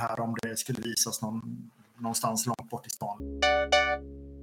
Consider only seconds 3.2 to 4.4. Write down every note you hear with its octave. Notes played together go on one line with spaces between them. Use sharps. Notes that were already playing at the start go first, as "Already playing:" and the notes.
Already playing: C#2 C#3
D5 F#5
D5 F#5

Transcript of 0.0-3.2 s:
här om det skulle visas någon, någonstans långt bort i stan.